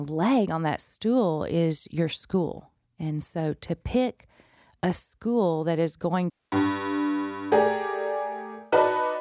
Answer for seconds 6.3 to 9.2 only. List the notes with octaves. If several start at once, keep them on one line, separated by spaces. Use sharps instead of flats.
G2
A3 G4 G#4 A#4 D5
D#4 F#4 B4 D5 A5